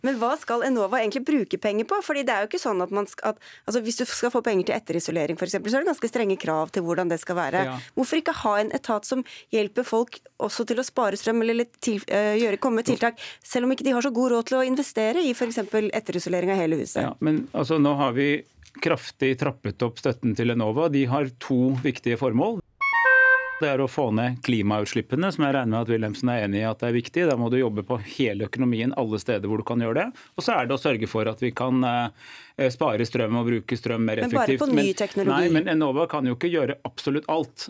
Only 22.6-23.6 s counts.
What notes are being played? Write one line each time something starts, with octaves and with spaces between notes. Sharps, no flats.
C#6
A#5
C5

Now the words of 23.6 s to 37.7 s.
Det er å få ned klimautslippene, som jeg regner med at Wilhelmsen er enig i at det er viktig. Da må du jobbe på hele økonomien alle steder hvor du kan gjøre det. Og så er det å sørge for at vi kan eh, spare strøm og bruke strøm mer effektivt. Men bare på ny teknologi? Nei, men Enova kan jo ikke gjøre absolutt alt.